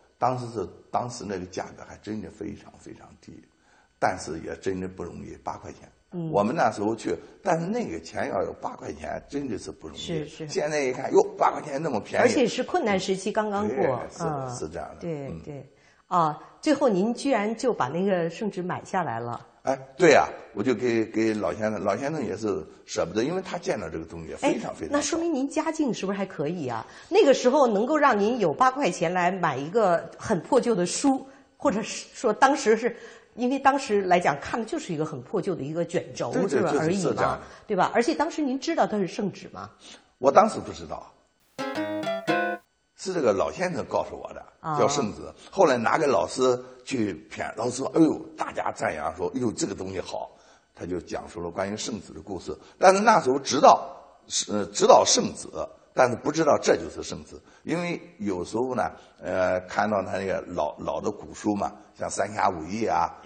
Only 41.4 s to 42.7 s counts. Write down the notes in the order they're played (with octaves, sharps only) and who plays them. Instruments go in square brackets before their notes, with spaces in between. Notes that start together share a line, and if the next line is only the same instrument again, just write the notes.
[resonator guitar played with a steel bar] C4 C#4 G#4
G#2 D#4
G3 E5
G#3 E4 F4 B4 C5